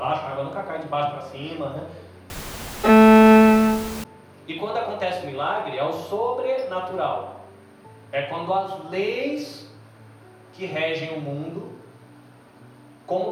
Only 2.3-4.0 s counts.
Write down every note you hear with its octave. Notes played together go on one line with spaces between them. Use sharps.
A3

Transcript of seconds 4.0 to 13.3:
E quando acontece o milagre, é o sobrenatural. É quando as leis que regem o mundo como